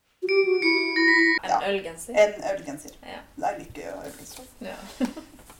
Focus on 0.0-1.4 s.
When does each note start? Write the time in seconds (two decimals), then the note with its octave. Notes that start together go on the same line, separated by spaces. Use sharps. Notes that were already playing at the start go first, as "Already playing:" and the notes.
0.22 F#4
0.28 G4 D7
0.45 F#4
0.62 E4 C#7
0.96 A#6
1.08 B6
1.19 B6